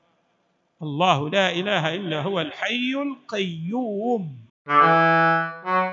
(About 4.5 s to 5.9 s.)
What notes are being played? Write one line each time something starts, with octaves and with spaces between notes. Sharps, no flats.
D3
E3
F#3